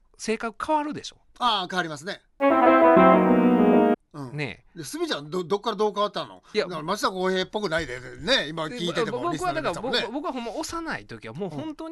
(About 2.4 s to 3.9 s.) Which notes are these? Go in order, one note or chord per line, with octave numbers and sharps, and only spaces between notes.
C#4
C4 E4
B3
C4 E4
B3 E4
F#3 C4
A#3 D#4
B3
B3
G#3
D#4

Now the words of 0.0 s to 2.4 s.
性格変わるでしょ？ああ、変わりますね。